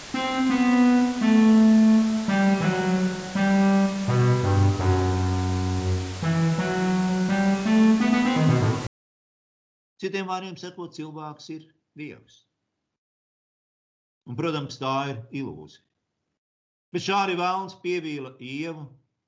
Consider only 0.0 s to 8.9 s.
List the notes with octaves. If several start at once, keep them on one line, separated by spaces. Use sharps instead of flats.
C4
B3
A3
G3
E3
F#3
G3
B2
G2
F#2
E3
F#3
G3
A3
B3
B3
C4
D#3
B2
A2